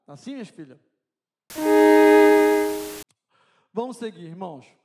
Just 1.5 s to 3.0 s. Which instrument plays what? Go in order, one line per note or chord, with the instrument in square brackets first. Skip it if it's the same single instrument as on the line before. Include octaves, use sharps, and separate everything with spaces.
[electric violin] D#4 G#4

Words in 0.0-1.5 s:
Assim, minhas filhas?